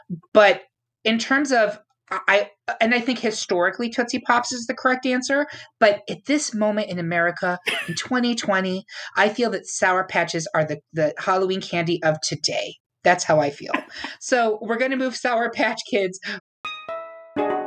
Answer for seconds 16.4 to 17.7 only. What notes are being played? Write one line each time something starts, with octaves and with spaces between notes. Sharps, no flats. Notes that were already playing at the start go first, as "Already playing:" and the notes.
D#6
E5
D4 F#4 G#4 D#5
F#4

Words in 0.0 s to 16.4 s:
But in terms of I and I think historically Tootsie Pops is the correct answer, but at this moment in America in 2020, I feel that Sour Patches are the the Halloween candy of today. That's how I feel. so we're going to move Sour Patch Kids